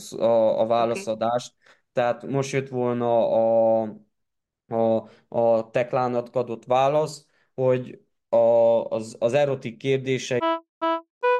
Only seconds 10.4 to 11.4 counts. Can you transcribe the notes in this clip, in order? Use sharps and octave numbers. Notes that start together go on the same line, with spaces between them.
E4
E4
B4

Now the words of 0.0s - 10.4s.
a, a válaszadást, okay. tehát most jött volna a, a, a teklának adott válasz, hogy a, az, az erotik kérdése